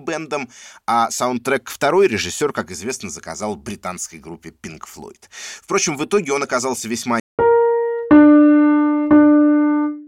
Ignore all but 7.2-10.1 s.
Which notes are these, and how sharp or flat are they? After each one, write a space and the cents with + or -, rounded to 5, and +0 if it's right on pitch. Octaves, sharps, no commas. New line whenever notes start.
A#4 +5
D4 +20
D4 +20